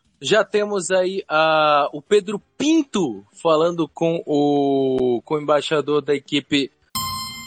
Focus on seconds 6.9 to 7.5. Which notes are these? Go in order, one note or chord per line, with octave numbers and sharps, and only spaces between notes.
C6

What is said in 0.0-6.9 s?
já temos aí o Pedro Pinto falando com o, com o embaixador da equipe,